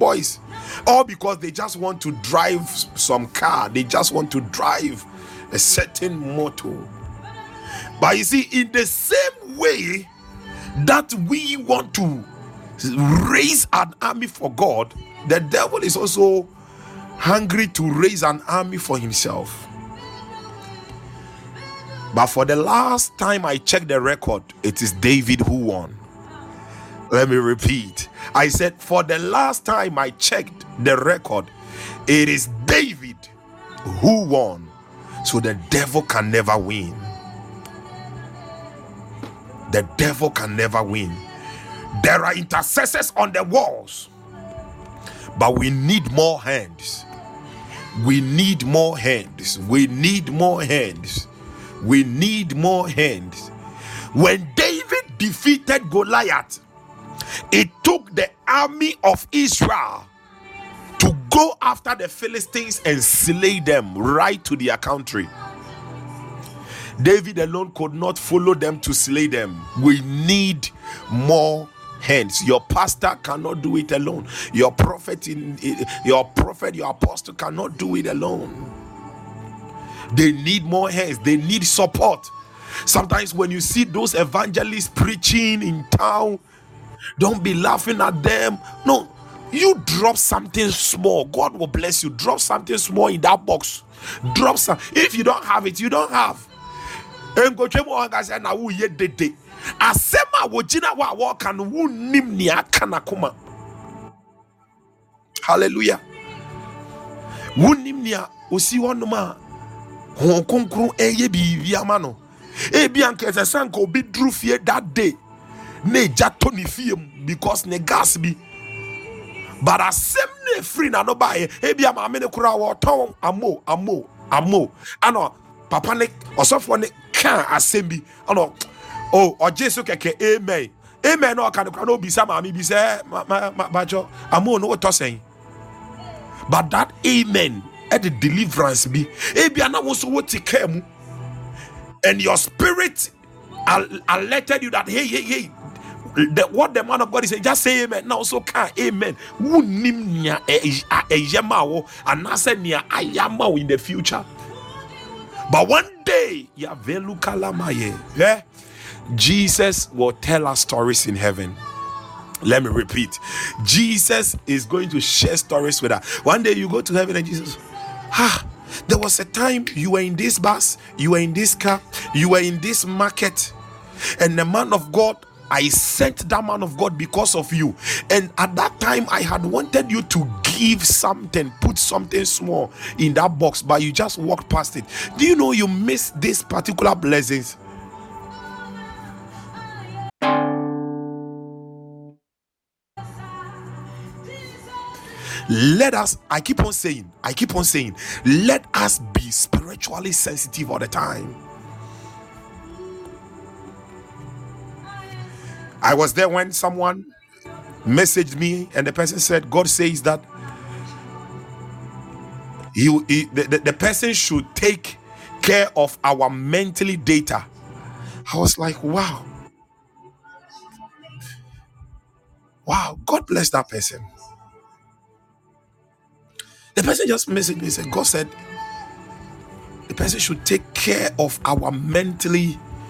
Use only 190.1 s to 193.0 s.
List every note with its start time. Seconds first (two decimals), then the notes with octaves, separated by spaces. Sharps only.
190.22 D3 C4 D5 G5 G#5 C6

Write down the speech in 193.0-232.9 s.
Let us i keep on saying i keep on saying let us be spiritually sensitive all the time. I was there when someone messaged me and the person said god says that he the, the, the person should take care of our mentally data. I was like wow. Wow god bless that person the person just messaged me said, God said the person should take care of our mentally